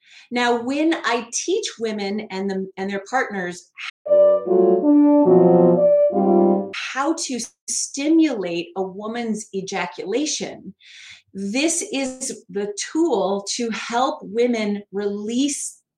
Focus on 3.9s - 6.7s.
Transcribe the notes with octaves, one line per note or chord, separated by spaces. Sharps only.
F#2 B4 D5
F#3 G3 A3 A#3 F4
D4
B2 F3 F#3 B3 C4
D5
G#2 G3 C4 F4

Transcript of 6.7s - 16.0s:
how to stimulate a woman's ejaculation, this is the tool to help women release